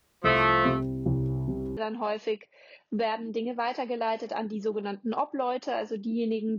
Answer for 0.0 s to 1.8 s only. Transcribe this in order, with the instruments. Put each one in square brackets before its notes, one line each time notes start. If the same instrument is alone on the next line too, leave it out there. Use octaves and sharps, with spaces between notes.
[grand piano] C2 [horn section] F3 A3
[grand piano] C3 G3
C2
C3 G3